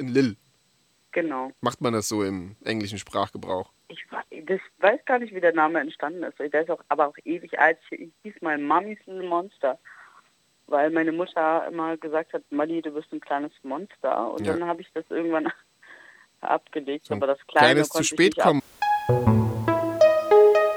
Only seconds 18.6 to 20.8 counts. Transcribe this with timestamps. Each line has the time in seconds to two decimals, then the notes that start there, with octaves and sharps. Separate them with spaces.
18.82 G#5
19.09 B2
19.27 A2
19.68 E4
20.01 D#5
20.31 G#4
20.55 D#5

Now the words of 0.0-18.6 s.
in Lil. Genau. Macht man das so im englischen Sprachgebrauch? Ich das weiß gar nicht, wie der Name entstanden ist. Der ist auch, aber auch ewig alt. Ich, hieß mal Mummy's Little Monster. Weil meine Mutter immer gesagt hat, Mali, du bist ein kleines Monster. Und Ja. dann habe ich das irgendwann abgelegt. So ein aber das kleine kleines zu spät kommen.